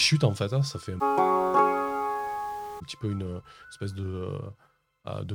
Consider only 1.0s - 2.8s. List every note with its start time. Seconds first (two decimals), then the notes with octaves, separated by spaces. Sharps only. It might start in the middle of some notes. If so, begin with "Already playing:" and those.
Already playing: C#4 G#4
1.17 F#3
1.54 C#4 G#4 C#5